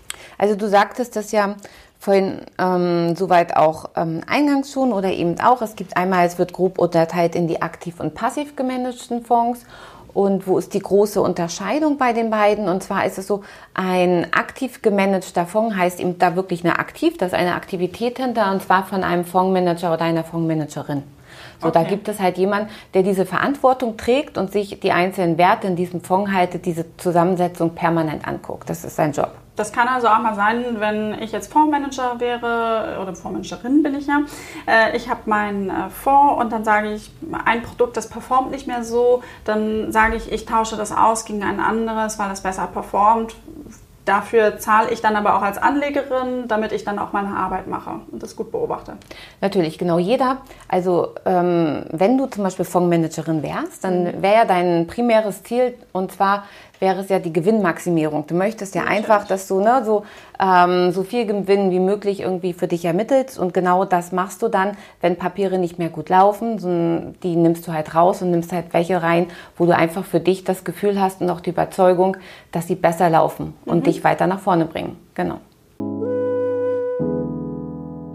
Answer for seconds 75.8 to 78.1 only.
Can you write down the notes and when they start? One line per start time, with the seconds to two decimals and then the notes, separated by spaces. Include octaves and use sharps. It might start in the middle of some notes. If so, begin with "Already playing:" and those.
Already playing: G#2 G#3 C#4 E4
76.00 A4
76.05 B4
76.99 E2 D3 G#3 B3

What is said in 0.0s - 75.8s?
Also du sagtest das ja vorhin ähm, soweit auch ähm, eingangs schon oder eben auch. Es gibt einmal, es wird grob unterteilt in die aktiv und passiv gemanagten Fonds. Und wo ist die große Unterscheidung bei den beiden? Und zwar ist es so, ein aktiv gemanagter Fonds heißt eben da wirklich eine aktiv, da ist eine Aktivität hinter und zwar von einem Fondsmanager oder einer Fondsmanagerin. So, okay. da gibt es halt jemanden, der diese Verantwortung trägt und sich die einzelnen Werte in diesem Fonds halt, diese Zusammensetzung permanent anguckt. Das ist sein Job. Das kann also auch mal sein, wenn ich jetzt Fondsmanager wäre oder Fondsmanagerin bin ich ja. Äh, ich habe meinen äh, Fonds und dann sage ich, ein Produkt, das performt nicht mehr so. Dann sage ich, ich tausche das aus gegen ein anderes, weil es besser performt. Dafür zahle ich dann aber auch als Anlegerin, damit ich dann auch meine Arbeit mache und das gut beobachte. Natürlich, genau jeder. Also ähm, wenn du zum Beispiel Fondsmanagerin wärst, dann mhm. wäre ja dein primäres Ziel und zwar wäre es ja die Gewinnmaximierung. Du möchtest ja einfach, dass du ne, so, ähm, so viel Gewinn wie möglich irgendwie für dich ermittelst und genau das machst du dann, wenn Papiere nicht mehr gut laufen, so, die nimmst du halt raus und nimmst halt welche rein, wo du einfach für dich das Gefühl hast und auch die Überzeugung, dass sie besser laufen und mhm. dich weiter nach vorne bringen. Genau.